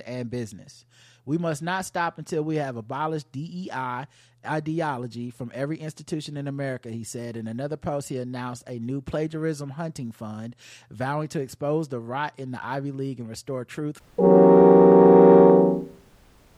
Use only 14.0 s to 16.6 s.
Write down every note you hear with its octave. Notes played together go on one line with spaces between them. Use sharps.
E3 F#3 B3 C#4 G4 A#4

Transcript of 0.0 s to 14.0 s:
and business. We must not stop until we have abolished DEI ideology from every institution in America, he said. In another post, he announced a new plagiarism hunting fund, vowing to expose the rot in the Ivy League and restore truth